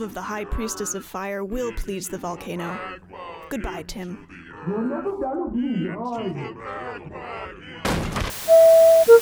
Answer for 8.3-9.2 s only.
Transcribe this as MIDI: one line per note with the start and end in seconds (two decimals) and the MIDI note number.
8.49 9.02 76
9.08 9.15 70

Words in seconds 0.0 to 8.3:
of the High Priestess of Fire will please the volcano. Goodbye, Tim. You're never done with me, are you?